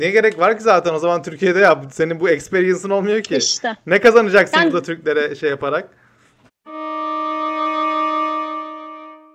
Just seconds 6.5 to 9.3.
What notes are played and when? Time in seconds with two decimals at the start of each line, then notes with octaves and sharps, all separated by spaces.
6.70 D#4 D5